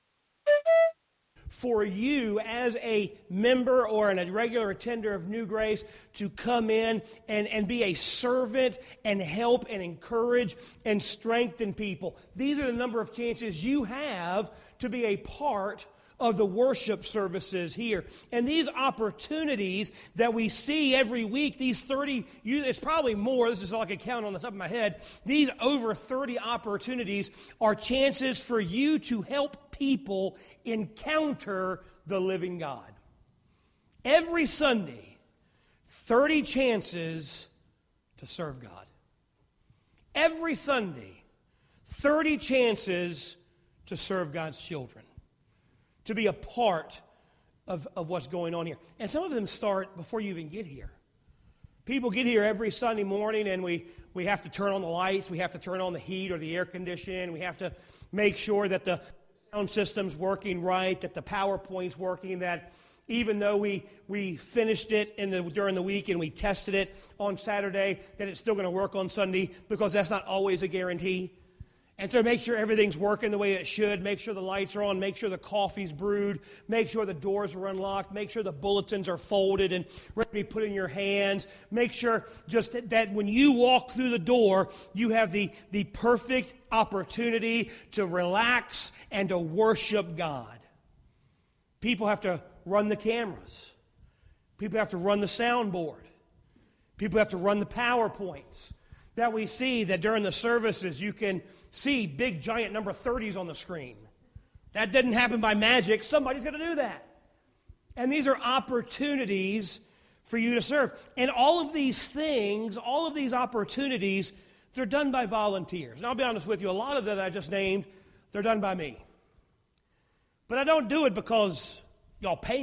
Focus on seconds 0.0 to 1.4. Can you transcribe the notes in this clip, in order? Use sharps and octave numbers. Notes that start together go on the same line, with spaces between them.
D5
E5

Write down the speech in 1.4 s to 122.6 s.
for you as a member or a regular attender of New Grace to come in and, and be a servant and help and encourage and strengthen people. These are the number of chances you have to be a part of the worship services here. And these opportunities that we see every week, these 30, it's probably more, this is like a count on the top of my head, these over 30 opportunities are chances for you to help people encounter the living God. Every Sunday, 30 chances to serve God. Every Sunday, 30 chances to serve God's children to be a part of, of what's going on here. And some of them start before you even get here. People get here every Sunday morning and we, we have to turn on the lights, we have to turn on the heat or the air conditioning, we have to make sure that the sound system's working right, that the PowerPoint's working, that even though we, we finished it in the, during the week and we tested it on Saturday, that it's still going to work on Sunday because that's not always a guarantee. And so make sure everything's working the way it should. Make sure the lights are on. Make sure the coffee's brewed. Make sure the doors are unlocked. Make sure the bulletins are folded and ready to be put in your hands. Make sure just that when you walk through the door, you have the, the perfect opportunity to relax and to worship God. People have to run the cameras. People have to run the soundboard. People have to run the PowerPoints that we see that during the services you can see big giant number 30s on the screen. That didn't happen by magic. Somebody's going to do that. And these are opportunities for you to serve. And all of these things, all of these opportunities, they're done by volunteers. And I'll be honest with you, a lot of that I just named, they're done by me. But I don't do it because y'all pay